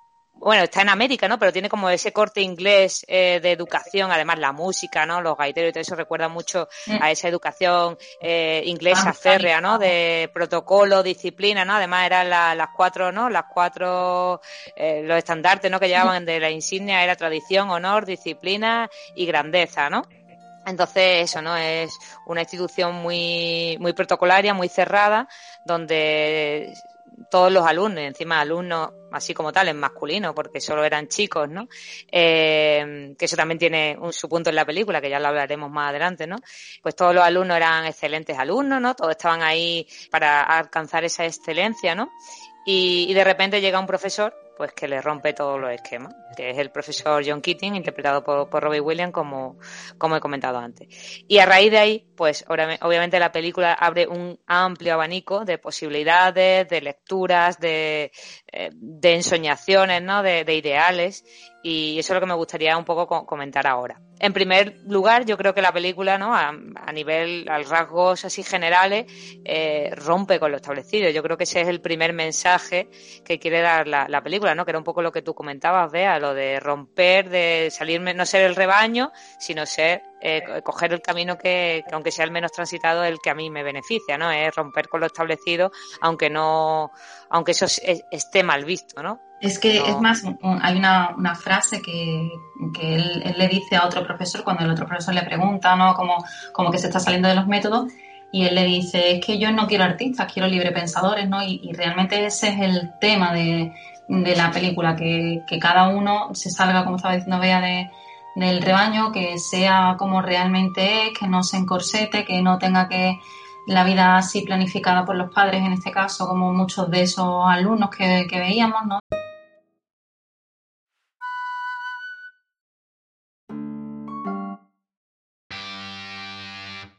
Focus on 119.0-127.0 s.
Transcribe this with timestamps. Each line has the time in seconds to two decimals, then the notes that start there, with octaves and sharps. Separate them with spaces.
119.12 D#5
121.21 B5 F#6
123.49 D2
124.08 C#6
124.24 G3 F5
125.51 G2 G4